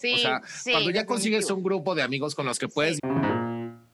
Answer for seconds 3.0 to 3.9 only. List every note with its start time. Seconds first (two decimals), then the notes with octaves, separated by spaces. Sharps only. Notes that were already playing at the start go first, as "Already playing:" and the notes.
3.03 C3
3.10 C#3
3.16 E2
3.23 G#2
3.29 A#2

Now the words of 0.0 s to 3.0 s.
Sí, o sea, sí, cuando ya definitivo. consigues un grupo de amigos con los que puedes Sí.